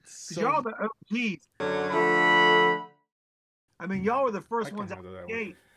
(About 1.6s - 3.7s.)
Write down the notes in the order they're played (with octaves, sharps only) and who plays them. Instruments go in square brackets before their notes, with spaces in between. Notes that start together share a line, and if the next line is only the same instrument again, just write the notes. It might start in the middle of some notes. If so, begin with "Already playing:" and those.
Already playing: [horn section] F#2 D3 F#3
D3 F3 A3 B5